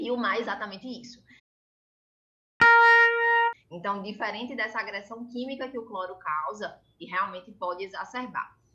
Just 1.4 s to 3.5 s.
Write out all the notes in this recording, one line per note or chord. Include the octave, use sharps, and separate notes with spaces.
A#4